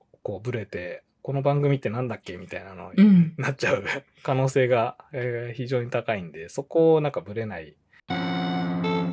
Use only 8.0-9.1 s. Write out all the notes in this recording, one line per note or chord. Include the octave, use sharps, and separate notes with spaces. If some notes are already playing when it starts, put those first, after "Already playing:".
F3 C4 C#4 F#5
A4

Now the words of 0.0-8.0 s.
こうブレて、この番組ってなんだっけみたいなのうん。うにん。なっちゃう可能性が、えー非常に高いんで、そこをなんかブレない